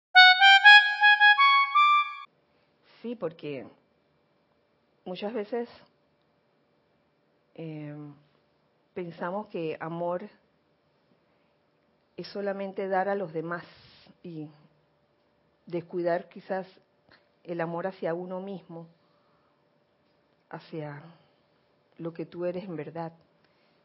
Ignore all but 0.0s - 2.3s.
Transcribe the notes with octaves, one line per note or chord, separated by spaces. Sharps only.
F#5
G5
G#5
G#5
G#5
C#6
D6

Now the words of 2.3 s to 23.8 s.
Sí, porque muchas veces eh, pensamos que amor es solamente dar a los demás y descuidar quizás el amor hacia uno mismo, hacia lo que tú eres en verdad.